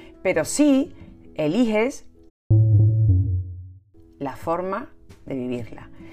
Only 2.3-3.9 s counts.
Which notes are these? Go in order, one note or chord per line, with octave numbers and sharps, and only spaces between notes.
A2
G2
A2
F#2